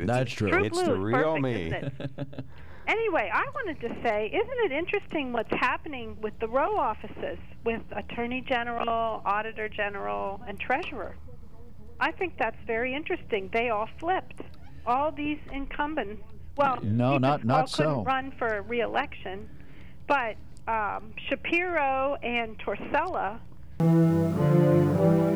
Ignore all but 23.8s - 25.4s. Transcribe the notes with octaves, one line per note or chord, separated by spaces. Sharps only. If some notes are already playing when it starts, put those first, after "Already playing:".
Already playing: E3
G2
D3 F3
G2
E3 G3